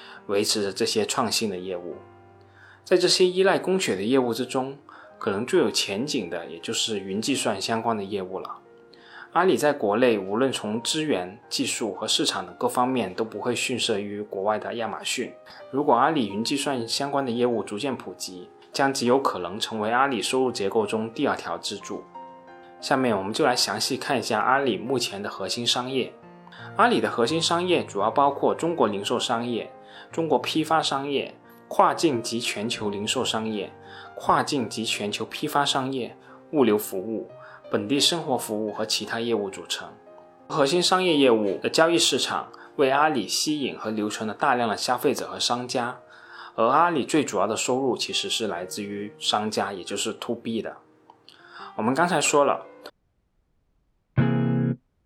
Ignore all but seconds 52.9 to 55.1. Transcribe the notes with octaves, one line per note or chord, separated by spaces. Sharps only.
C3 E3 A#3 C4 G#4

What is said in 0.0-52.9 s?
维持着这些创新的业务。在这些依赖供血的业务之中，可能最有前景的也就是云计算相关的业务了。阿里在国内无论从资源、技术和市场的各方面都不会逊色于国外的亚马逊。如果阿里云计算相关的业务逐渐普及，将极有可能成为阿里收入结构中第二条支柱。下面我们就来详细看一下阿里目前的核心商业。阿里的核心商业主要包括中国零售商业、中国批发商业、跨境及全球零售商业、跨境及全球批发商业、物流服务、本地生活服务和其他业务组成。核心商业业务的交易市场为阿里吸引和留存了大量的消费者和商家，而阿里最主要的收入其实是来自于商家，也就是 To B 的。我们刚才说了。